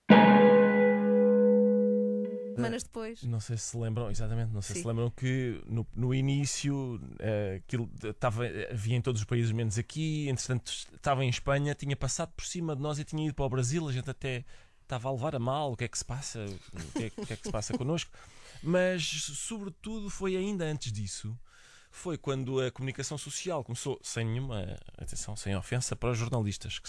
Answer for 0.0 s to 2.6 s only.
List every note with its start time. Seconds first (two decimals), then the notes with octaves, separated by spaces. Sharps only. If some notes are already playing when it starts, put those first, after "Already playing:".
0.10 G#3 B4 G#5